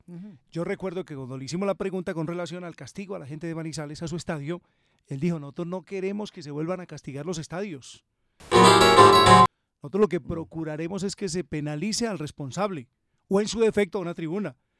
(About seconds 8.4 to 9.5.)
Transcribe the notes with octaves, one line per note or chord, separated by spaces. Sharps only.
E2 A#2 F#3 B3
D#4 E4 G4 G#4 F5
A#3 C#4 C#5 E5
F2 G#2 D3 G3 A3
C#5 E5
C#3 F#3 G#3 C4 F#4